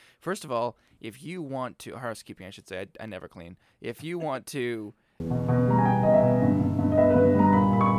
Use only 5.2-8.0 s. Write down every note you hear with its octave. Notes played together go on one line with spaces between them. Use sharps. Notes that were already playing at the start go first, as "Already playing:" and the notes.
Already playing: E2
B2
B2
G3 A#5
G#5
B2 G5
B2 D#5
E5
B2
G2
G2
G2
D#5
B3 E5
B4
G2
G3 A#5
A#2 B5
A#2 B5
C#6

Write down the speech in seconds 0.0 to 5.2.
First of all, if you want to housekeeping, I should say. I, I never clean. If you want to